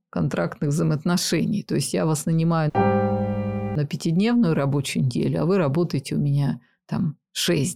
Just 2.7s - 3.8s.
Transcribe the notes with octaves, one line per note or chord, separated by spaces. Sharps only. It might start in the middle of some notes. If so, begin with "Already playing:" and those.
G#2 G3 G4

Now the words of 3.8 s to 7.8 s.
на пятидневную рабочую неделю, а вы работаете у меня там 6